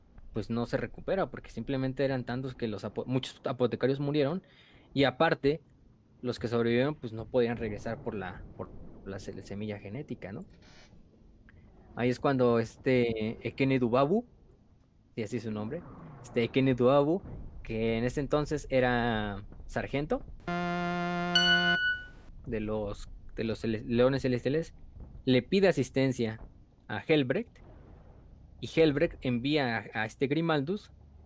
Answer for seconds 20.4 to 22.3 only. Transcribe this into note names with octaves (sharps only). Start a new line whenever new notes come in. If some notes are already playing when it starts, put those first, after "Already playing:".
F3
F#6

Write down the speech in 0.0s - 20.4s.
pues no se recupera porque simplemente eran tantos que los muchos apotecarios murieron y aparte los que sobrevivieron pues no podían regresar por la la semilla genética, ¿no? Ahí es cuando este Ekene Dubabu, si así es su nombre, este Ekene Dubabu, que en ese entonces era sargento